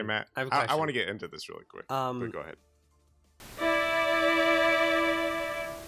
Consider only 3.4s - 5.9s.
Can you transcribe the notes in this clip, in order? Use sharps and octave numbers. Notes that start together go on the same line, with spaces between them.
E4 D5